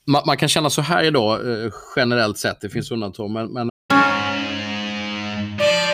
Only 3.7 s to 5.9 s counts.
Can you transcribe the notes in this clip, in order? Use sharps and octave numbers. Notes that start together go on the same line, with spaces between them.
G#2 C#4
F3 D5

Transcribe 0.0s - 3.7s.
Man, man, kan känna så här idag, eh, generellt sett, det finns undantag, men, men